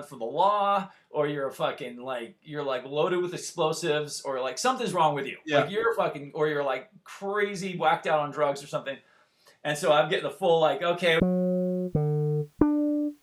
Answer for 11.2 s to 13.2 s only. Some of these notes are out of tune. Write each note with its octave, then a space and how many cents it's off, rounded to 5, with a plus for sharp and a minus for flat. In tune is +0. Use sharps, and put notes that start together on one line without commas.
F#3 -30
D3 +35
D4 +15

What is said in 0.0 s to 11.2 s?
from the law or you're a fucking like you're like loaded with explosives or like something's wrong with you. Yeah. Like you're fucking or you're like crazy whacked out on drugs or something. And so I'm getting the full like, okay,